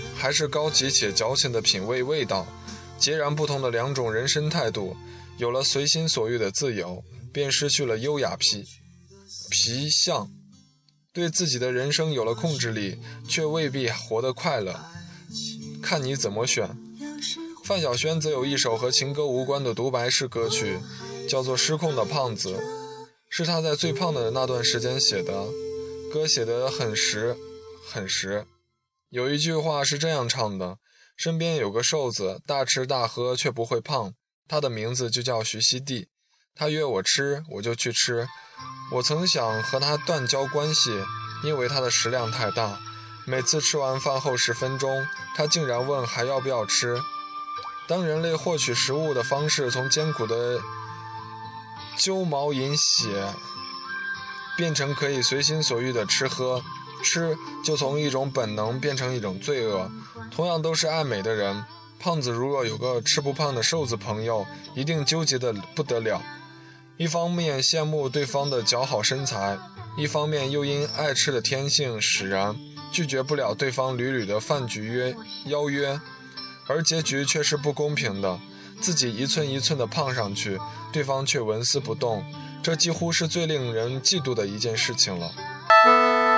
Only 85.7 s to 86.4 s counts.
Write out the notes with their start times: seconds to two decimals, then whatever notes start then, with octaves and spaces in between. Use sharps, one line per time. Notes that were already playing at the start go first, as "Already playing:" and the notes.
Already playing: E5 A5
85.85 B3 A4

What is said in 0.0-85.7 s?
还是高级且矫情的品味味道？截然不同的两种人生态度。有了随心所欲的自由，便失去了优雅皮皮相。对自己的人生有了控制力，却未必活得快乐。看你怎么选。范晓萱则有一首和情歌无关的独白式歌曲，叫做《失控的胖子》，是她在最胖的那段时间写的。歌写得很实，很实。有一句话是这样唱的：身边有个瘦子，大吃大喝却不会胖，他的名字就叫徐熙娣。他约我吃，我就去吃。我曾想和他断交关系，因为他的食量太大。每次吃完饭后十分钟，他竟然问还要不要吃。当人类获取食物的方式从艰苦的揪毛饮血，变成可以随心所欲的吃喝，吃就从一种本能变成一种罪恶。同样都是爱美的人，胖子如若有个吃不胖的瘦子朋友，一定纠结的不得了。一方面羡慕对方的姣好身材，一方面又因爱吃的天性使然，拒绝不了对方屡屡的饭局约邀约。而结局却是不公平的，自己一寸一寸的胖上去，对方却纹丝不动，这几乎是最令人嫉妒的一件事情了。